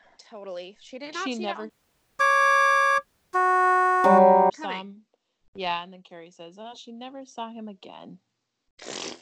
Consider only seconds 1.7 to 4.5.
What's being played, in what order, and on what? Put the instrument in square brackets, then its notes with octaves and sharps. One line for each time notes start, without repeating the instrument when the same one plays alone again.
[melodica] C#5 D6
F#4
[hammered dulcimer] F#3 G3